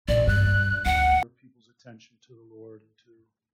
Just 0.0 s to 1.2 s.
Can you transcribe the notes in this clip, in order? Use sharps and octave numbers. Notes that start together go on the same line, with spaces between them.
A#1 D5
G2 F#6
D2 F#5